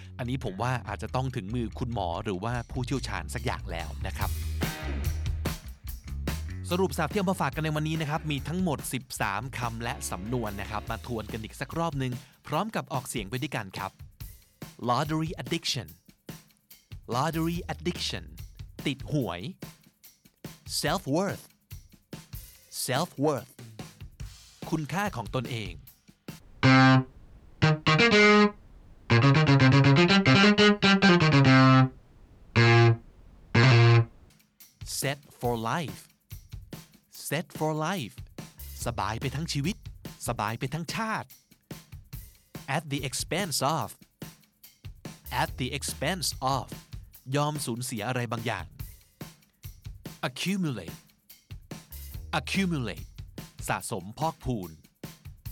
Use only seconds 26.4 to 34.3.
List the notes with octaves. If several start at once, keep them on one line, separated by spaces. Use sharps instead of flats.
C3
D#3
D#3
A#3
G#3
A#2
C#3
D#3
C#3
C3
C#3
C#3
F3
G3
C3
G3
G#3
G#3
G3
G3
F3
D#3
C#3
C3
A#2
A#2
C3
A#2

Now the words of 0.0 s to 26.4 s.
อันนี้ผมว่าอาจจะต้องถึงมือคุณหมอหรือว่าผู้เชี่ยวชาญสักอย่างแล้วนะครับสรุปสับที่เอามาฝากกันในวันนี้นะครับ มีทั้งหมด 13 คำและสำนวนนะครับ มาทวนกันอีกสักรอบหนึ่ง พร้อมกับออกเสียงไปด้วยกันครับ lottery addiction lottery addiction ติดหวย self worth self worth คุณค่าของตนเอง